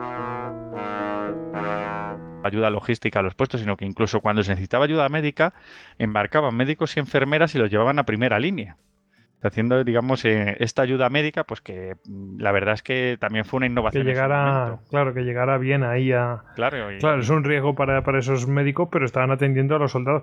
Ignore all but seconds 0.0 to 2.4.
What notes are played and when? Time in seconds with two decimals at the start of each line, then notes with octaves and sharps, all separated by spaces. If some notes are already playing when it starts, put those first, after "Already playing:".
Already playing: B2 E4
0.17 A#2
0.44 E4
0.72 G#2 A#3
0.99 D#4
1.27 E3
1.54 E2 G#2
1.81 E2
2.09 B3